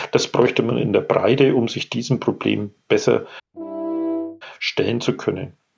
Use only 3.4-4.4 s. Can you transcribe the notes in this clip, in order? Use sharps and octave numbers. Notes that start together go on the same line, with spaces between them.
G2 E4